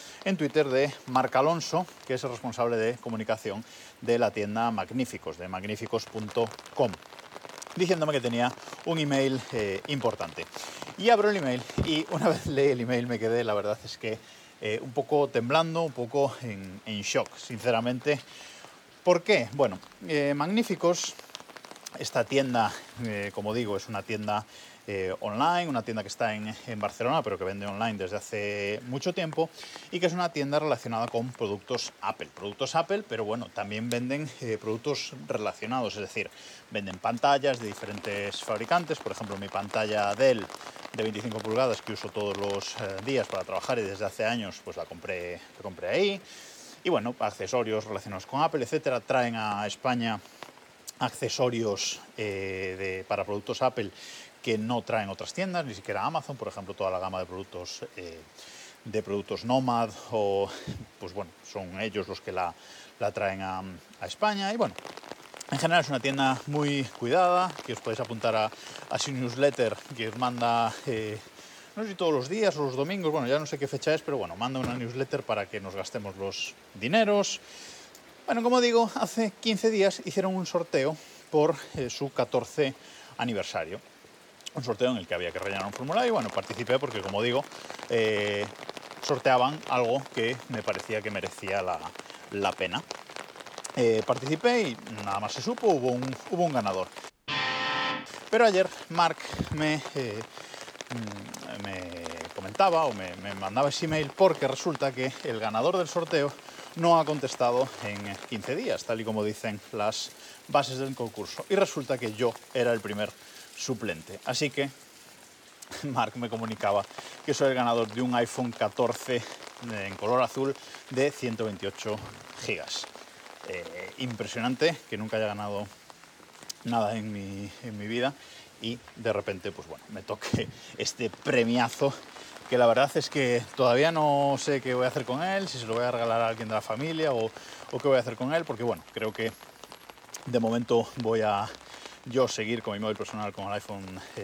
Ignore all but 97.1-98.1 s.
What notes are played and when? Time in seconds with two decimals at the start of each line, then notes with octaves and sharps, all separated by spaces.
97.28 D3 C4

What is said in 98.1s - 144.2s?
Pero ayer Mark me, mm, me comentaba o me, me, mandaba ese email porque resulta que el ganador del sorteo no ha contestado en 15 días, tal y como dicen las bases del concurso. Y resulta que yo era el primer suplente. Así que Mark me comunicaba que soy el ganador de un iPhone 14 en color azul de 128 gigas. Eh, impresionante que nunca haya ganado nada en mi, en mi vida y de repente pues bueno me toque este premiazo que la verdad es que todavía no sé qué voy a hacer con él, si se lo voy a regalar a alguien de la familia o, o qué voy a hacer con él, porque bueno, creo que de momento voy a, yo seguir con mi móvil personal con el iPhone